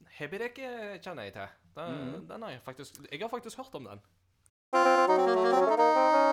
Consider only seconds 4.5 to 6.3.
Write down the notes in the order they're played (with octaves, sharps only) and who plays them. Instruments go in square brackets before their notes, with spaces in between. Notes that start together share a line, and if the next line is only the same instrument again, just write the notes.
[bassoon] C4 [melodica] F4
[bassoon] C4
C4
[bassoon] F#3 [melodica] D#4
[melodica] C4
A#3
A3
A#3
C4
[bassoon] F#3 [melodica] C#4
[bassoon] A3 [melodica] D#4
[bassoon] A#3 [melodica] D#4
[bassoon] C4
C#4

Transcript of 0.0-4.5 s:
Hebereke kjenner jeg til. Den, den har jeg faktisk Jeg har faktisk hørt om den.